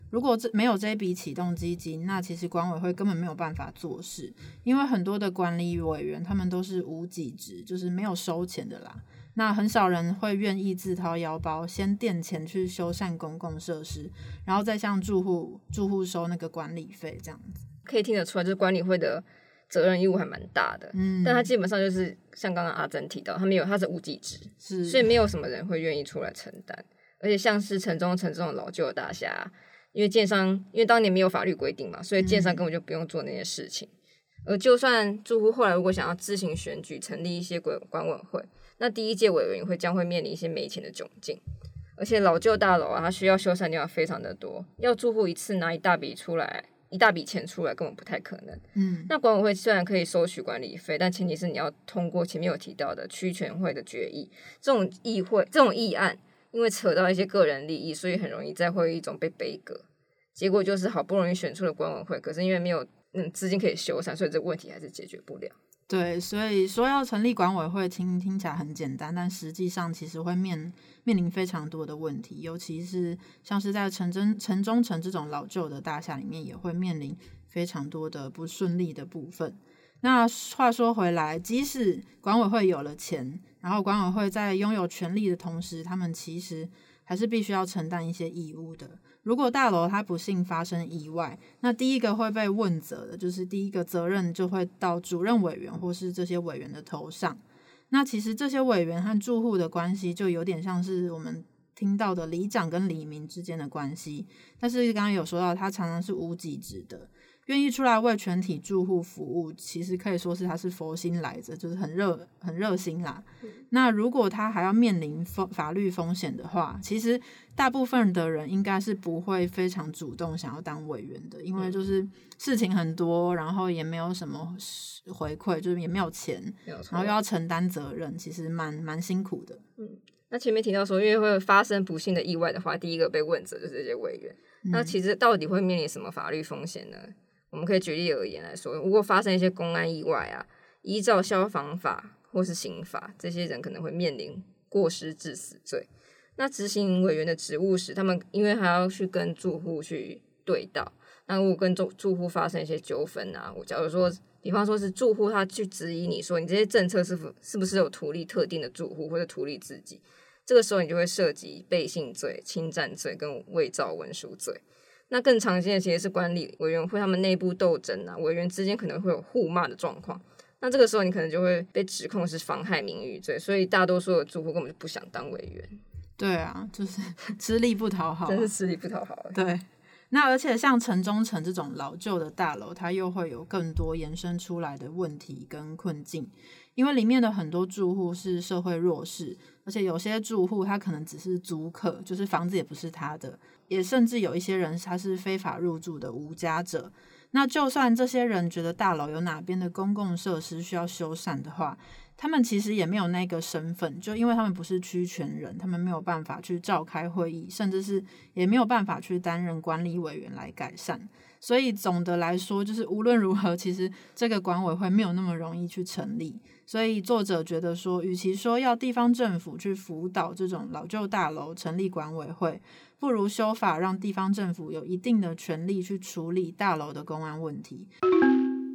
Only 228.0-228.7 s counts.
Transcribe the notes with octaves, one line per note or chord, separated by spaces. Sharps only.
F#4
E4
C4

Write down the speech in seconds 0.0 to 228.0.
如果这没有这笔启动基金，那其实管委会根本没有办法做事，因为很多的管理委员他们都是无给职，就是没有收钱的啦。那很少人会愿意自掏腰包先垫钱去修缮公共设施，然后再向住户住户收那个管理费这样子。可以听得出来，就是管理会的责任义务还蛮大的，嗯，但他基本上就是像刚刚阿珍提到，他没有他是无给职，是，所以没有什么人会愿意出来承担。而且像是城中城这种老旧的大厦，因为建商因为当年没有法律规定嘛，所以建商根本就不用做那些事情。而就算住户后来如果想要自行选举成立一些管管委会，那第一届委员会将会面临一些没钱的窘境。而且老旧大楼啊，它需要修缮地方非常的多，要住户一次拿一大笔出来。一大笔钱出来根本不太可能。嗯，那管委会虽然可以收取管理费，但前提是你要通过前面有提到的区全会的决议。这种议会这种议案，因为扯到一些个人利益，所以很容易在会议中被背格。结果就是好不容易选出了管委会，可是因为没有嗯资金可以修缮，所以这个问题还是解决不了。对，所以说要成立管委会，听听起来很简单，但实际上其实会面面临非常多的问题，尤其是像是在城中城中城这种老旧的大厦里面，也会面临非常多的不顺利的部分。那话说回来，即使管委会有了钱，然后管委会在拥有权力的同时，他们其实还是必须要承担一些义务的。如果大楼它不幸发生意外，那第一个会被问责的，就是第一个责任就会到主任委员或是这些委员的头上。那其实这些委员和住户的关系就有点像是我们听到的里长跟里民之间的关系，但是刚刚有说到，他常常是无给职的。愿意出来为全体住户服务，其实可以说是他是佛心来着，就是很热很热心啦。那如果他还要面临风法律风险的话，其实大部分的人应该是不会非常主动想要当委员的，因为就是事情很多，然后也没有什么回馈，就是也没有钱，然后又要承担责任，其实蛮蛮辛苦的。嗯，那前面提到说，因为会发生不幸的意外的话，第一个被问责就是这些委员。那其实到底会面临什么法律风险呢？我们可以举例而言来说，如果发生一些公安意外啊，依照消防法或是刑法，这些人可能会面临过失致死罪。那执行委员的职务时，他们因为还要去跟住户去对到。那如果跟住住户发生一些纠纷啊，我假如说，比方说是住户他去质疑你说你这些政策是否是不是有图利特定的住户或者图利自己，这个时候你就会涉及背信罪、侵占罪跟伪造文书罪。那更常见的其实是管理委员会他们内部斗争啊，委员之间可能会有互骂的状况。那这个时候你可能就会被指控是妨害名誉罪，所以大多数的住户根本就不想当委员。对啊，就是吃力不讨好，真是吃力不讨好。对。那而且像城中城这种老旧的大楼，它又会有更多延伸出来的问题跟困境，因为里面的很多住户是社会弱势，而且有些住户他可能只是租客，就是房子也不是他的，也甚至有一些人他是非法入住的无家者。那就算这些人觉得大楼有哪边的公共设施需要修缮的话，他们其实也没有那个身份，就因为他们不是区权人，他们没有办法去召开会议，甚至是也没有办法去担任管理委员来改善。所以总的来说，就是无论如何，其实这个管委会没有那么容易去成立。所以作者觉得说，与其说要地方政府去辅导这种老旧大楼成立管委会，不如修法让地方政府有一定的权利去处理大楼的公安问题。